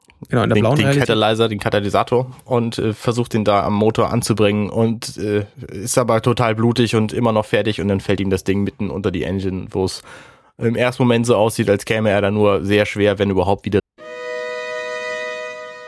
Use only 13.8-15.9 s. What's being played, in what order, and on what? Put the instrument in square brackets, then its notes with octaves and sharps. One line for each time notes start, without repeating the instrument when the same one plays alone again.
[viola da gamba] B4 D#5